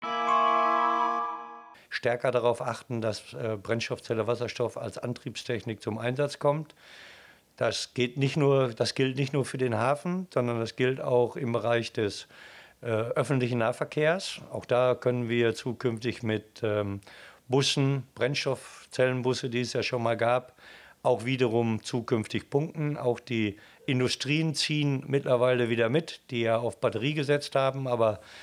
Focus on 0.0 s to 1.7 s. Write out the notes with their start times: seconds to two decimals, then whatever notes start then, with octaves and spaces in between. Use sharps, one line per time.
0.03 A#3 E4 G#5 D6
0.27 C6 C#6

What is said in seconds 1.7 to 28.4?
stärker darauf achten, dass äh, Brennstoffzelle Wasserstoff als Antriebstechnik zum Einsatz kommt. Das, geht nicht nur, das gilt nicht nur für den Hafen, sondern das gilt auch im Bereich des äh, öffentlichen Nahverkehrs. Auch da können wir zukünftig mit ähm, Bussen, Brennstoffzellenbusse, die es ja schon mal gab, auch wiederum zukünftig punkten. Auch die Industrien ziehen mittlerweile wieder mit, die ja auf Batterie gesetzt haben, aber